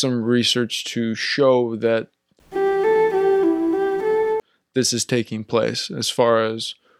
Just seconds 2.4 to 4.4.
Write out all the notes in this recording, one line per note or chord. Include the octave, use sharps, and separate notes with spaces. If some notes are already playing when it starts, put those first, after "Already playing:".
G4
A4
G4
E4
G4
A4